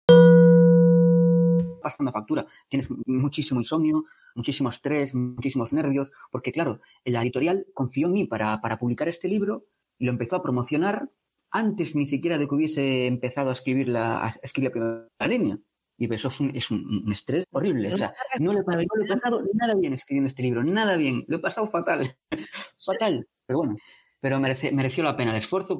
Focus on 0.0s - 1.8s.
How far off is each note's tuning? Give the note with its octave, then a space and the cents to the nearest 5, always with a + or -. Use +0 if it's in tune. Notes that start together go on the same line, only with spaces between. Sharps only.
F3 -20 B4 -25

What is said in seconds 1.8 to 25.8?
pasando factura. Tienes muchísimo insomnio, muchísimo estrés, muchísimos nervios, porque claro, la editorial confió en mí para, para publicar este libro y lo empezó a promocionar antes ni siquiera de que hubiese empezado a escribir la, a escribir la primera línea. Y eso es un, es un, un estrés horrible. O sea, no le, he pasado- no le he pasado nada bien escribiendo este libro, nada bien. Lo he pasado fatal. fatal. Pero bueno, pero merece, mereció la pena el esfuerzo